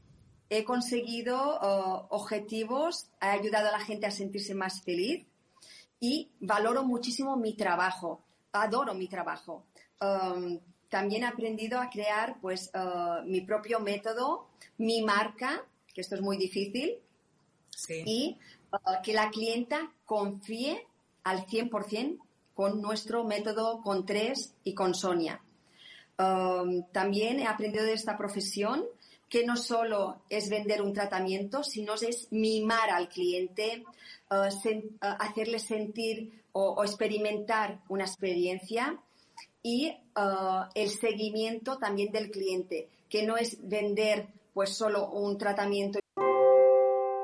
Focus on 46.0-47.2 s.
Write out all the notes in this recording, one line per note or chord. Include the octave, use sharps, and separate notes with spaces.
G4 C5